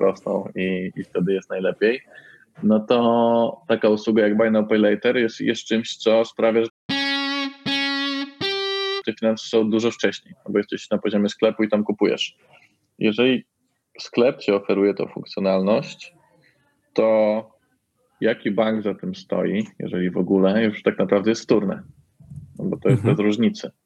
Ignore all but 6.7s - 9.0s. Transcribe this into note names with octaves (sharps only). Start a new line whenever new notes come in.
C#4
C#4
G4